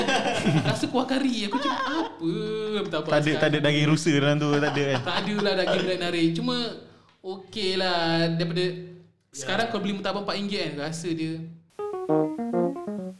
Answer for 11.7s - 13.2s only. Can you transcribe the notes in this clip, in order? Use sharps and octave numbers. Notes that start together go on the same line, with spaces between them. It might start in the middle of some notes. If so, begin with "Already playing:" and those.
G#4
F#4
D#3 F#4
D#4
A#3
F3 A#3
C#4
F4
G#3
F#3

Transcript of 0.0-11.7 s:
Rasa kuah kari Aku cakap apa mutabak Tak ada sekarang? tak ada daging rusa dalam tu tak ada kan. Tak ada lah daging menarik Cuma Okey lah Daripada Sekarang kalau beli mutabak RM4 kan Rasa dia